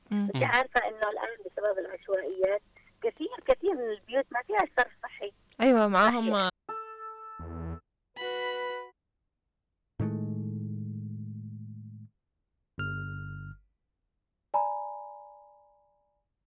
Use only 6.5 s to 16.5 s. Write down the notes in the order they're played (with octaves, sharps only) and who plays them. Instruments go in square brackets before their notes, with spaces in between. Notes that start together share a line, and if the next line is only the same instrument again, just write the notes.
[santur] A4
[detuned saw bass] E2
[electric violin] F#4 B5 [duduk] B4
[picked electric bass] A2 D#3 G#3 A3
[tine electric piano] G1 F6
[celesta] D5 G#5 A#5 B5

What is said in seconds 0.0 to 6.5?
انت عارفة إنه الآن بسبب العشوائيات كثير كثير من البيوت ما فيها صرف صحي. أيوة معاهم.